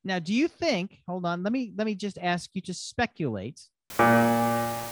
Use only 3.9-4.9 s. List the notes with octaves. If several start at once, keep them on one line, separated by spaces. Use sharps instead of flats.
A#2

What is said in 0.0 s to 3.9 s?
Now, do you think? Hold on, let me let me just ask you to speculate